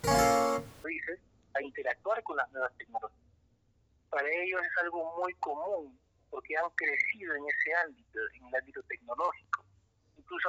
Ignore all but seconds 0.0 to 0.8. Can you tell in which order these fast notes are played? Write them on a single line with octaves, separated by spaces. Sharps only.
A#4 C#4 A#3 F4 A4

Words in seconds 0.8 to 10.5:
dices, a interactuar con las nuevas tecnologías. Para ellos es algo muy común, porque han crecido en ese ámbito, en el ámbito tecnológico incluso